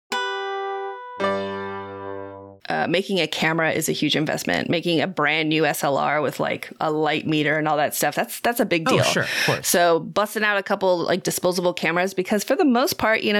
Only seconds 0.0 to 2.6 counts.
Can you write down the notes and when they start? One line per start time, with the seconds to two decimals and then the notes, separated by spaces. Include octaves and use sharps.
0.12 G4 B4
1.20 G2 G3 D5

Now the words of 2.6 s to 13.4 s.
Uh, making a camera is a huge investment. Making a brand new SLR with like a light meter and all that stuff, that's that's a big deal. Oh, deal. sure, of course. So busting out a couple like disposable cameras because for the most part, you know,